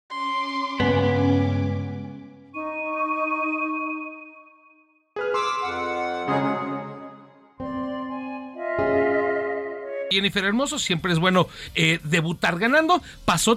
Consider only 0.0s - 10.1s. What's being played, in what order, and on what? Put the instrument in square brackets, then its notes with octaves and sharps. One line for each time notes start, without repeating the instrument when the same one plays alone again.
[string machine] C#4 D6 [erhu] C6
[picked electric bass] G2 C#3 G#3 [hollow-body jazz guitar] B3 [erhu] G#5
[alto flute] D#4 [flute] C#6 [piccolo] D#7
[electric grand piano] G#4 B4 F6
[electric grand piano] C6 [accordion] D6 E6
[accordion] F2 F#5
[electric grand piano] C#3 C#4 C6 [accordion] F#3 G#3 G#4
[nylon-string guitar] C4 [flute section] D5 C6
[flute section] G#5
F4 D#5 E5
[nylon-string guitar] C#4 G#4
[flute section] C#5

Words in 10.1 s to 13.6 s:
Jennifer Hermoso, siempre es bueno eh, debutar ganando. Pasó